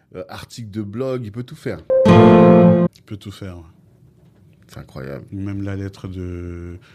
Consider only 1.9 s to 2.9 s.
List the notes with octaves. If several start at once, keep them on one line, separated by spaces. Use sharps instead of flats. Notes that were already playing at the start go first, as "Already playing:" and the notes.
Already playing: C5
A#2 F3 A3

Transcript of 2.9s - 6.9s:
Il peut tout faire. ouais. C'est incroyable. Même la lettre de